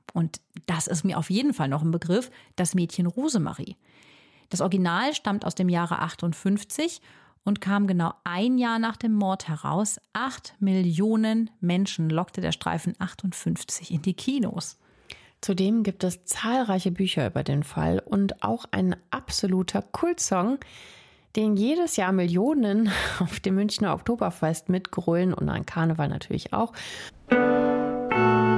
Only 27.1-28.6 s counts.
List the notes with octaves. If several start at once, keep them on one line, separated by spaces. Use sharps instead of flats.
D3 B3
A#2 A3 F#4 A4